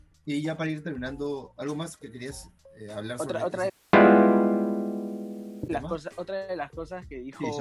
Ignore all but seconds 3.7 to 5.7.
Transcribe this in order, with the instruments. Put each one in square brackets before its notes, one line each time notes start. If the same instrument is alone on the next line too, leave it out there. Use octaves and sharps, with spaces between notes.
[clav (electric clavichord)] G3 G#3 B3 E4 F4